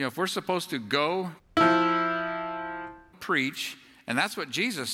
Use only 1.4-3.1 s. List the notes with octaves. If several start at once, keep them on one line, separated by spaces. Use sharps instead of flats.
F3 E4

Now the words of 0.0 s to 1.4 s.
know, if we're supposed to go